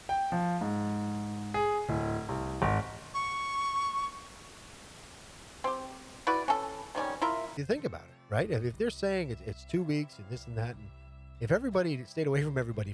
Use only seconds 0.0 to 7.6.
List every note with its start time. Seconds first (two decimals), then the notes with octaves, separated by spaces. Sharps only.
0.09 G5
0.32 F3
0.61 G#2
1.54 G#4
1.89 D1
2.29 C2
2.62 G#1
3.14 C#6
5.64 C4 G4
6.27 E4 F#4 B4 D5
6.48 C#4 A4
6.95 C3 D#3 G3 C#4
7.22 E4 F4 A#4 E5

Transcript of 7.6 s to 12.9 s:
you think about it, right? If, they're saying it's, two weeks and this and that, and if everybody stayed away from everybody